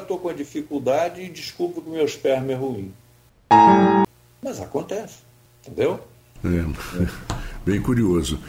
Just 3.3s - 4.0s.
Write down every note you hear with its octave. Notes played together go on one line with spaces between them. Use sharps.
A2 G#5 A#5
G3
G3